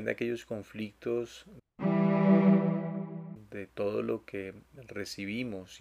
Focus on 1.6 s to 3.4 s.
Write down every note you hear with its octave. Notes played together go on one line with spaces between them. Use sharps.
E3 G3